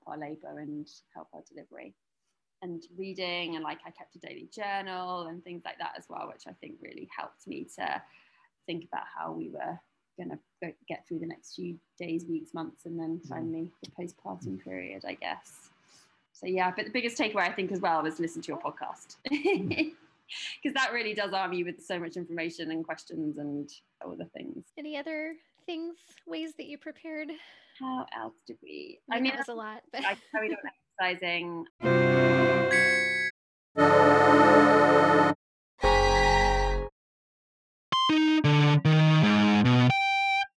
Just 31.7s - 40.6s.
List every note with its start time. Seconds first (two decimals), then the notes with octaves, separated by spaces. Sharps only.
31.83 G2 C3 F4 F#4 C5
32.71 G#6 B6 C#7
33.78 G#2 D3 F3 D4 A4 D#5
35.83 F#1 G#4 C5 G5 G#5 A#5 C#6 B6
37.93 C6
38.10 D#4
38.44 D3
38.85 D#3
39.23 G#2
39.65 B2
39.90 G5